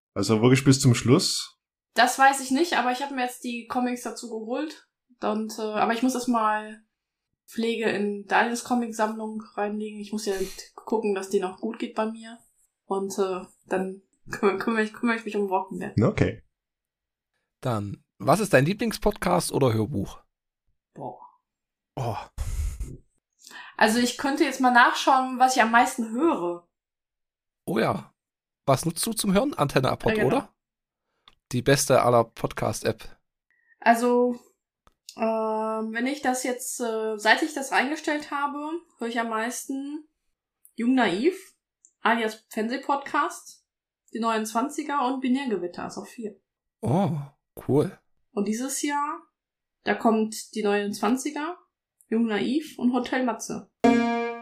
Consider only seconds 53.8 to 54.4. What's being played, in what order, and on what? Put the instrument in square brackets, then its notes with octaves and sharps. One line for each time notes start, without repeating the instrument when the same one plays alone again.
[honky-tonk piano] A#3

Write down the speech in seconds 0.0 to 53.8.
Also wirklich bis zum Schluss. Das weiß ich nicht, aber ich habe mir jetzt die Comics dazu geholt. Und, äh, aber ich muss das mal Pflege in Daniels Comic-Sammlung reinlegen. Ich muss ja gucken, dass die noch gut geht bei mir. Und äh, dann kümmere, kümmere, ich, kümmere ich mich um Walking Dead. Okay. Dann, was ist dein Lieblingspodcast oder Hörbuch? Boah. Oh, Also ich könnte jetzt mal nachschauen, was ich am meisten höre. Oh ja. Was nutzt du zum Hören? Antenne Apod, Ja, genau. oder? Die beste aller Podcast-App. Also, ähm, wenn ich das jetzt, äh, seit ich das eingestellt habe, höre ich am meisten Jung Naiv, alias Fernsehpodcast, die 29er und Binärgewitter, also vier. Oh, cool. Und dieses Jahr, da kommt die 29er, Jung Naiv und Hotel Matze.